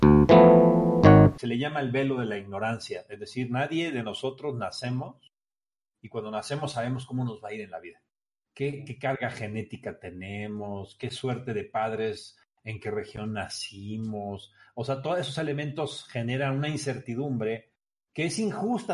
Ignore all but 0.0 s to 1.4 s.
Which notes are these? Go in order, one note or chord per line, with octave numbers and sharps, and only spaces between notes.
D2
E3 F3 A3 B3
G#1 D#3 C#5 F#5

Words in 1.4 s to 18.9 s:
se le llama el velo de la ignorancia. Es decir, nadie de nosotros nacemos y cuando nacemos sabemos cómo nos va a ir en la vida. ¿Qué, qué carga genética tenemos? ¿Qué suerte de padres? ¿En qué región nacimos? O sea, todos esos elementos generan una incertidumbre que es injusta